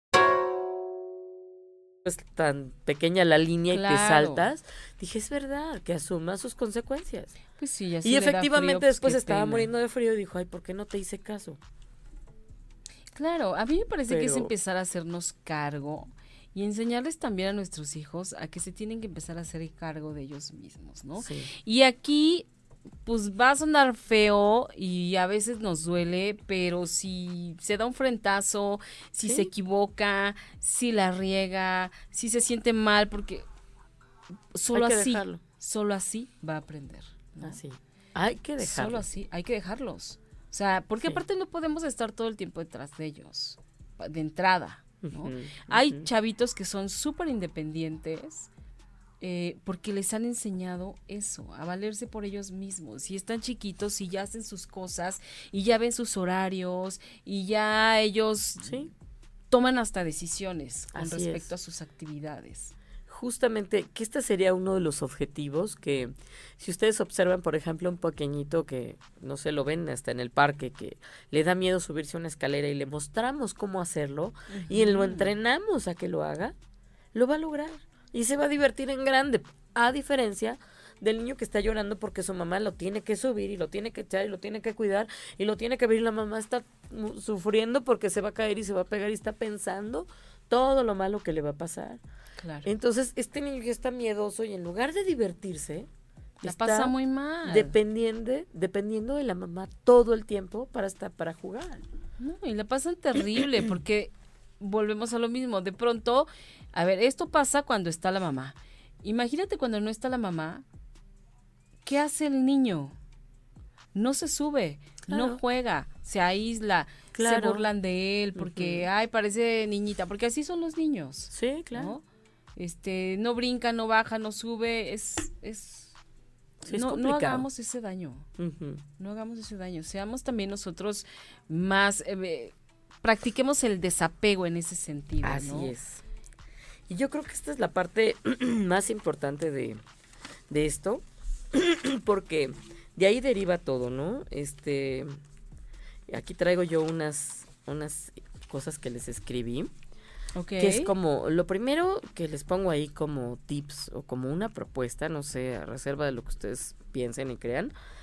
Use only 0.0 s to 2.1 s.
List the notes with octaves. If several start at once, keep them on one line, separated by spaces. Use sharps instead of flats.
E4 F#4 A#4 C5 C#5